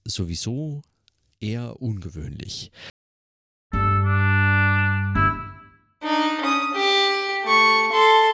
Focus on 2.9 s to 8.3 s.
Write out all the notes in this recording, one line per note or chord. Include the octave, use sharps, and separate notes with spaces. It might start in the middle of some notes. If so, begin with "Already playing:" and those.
G2 A4
D4
G1 E4
D4 D#4
C#4 D#6
G4
A3 C#6
A4 C6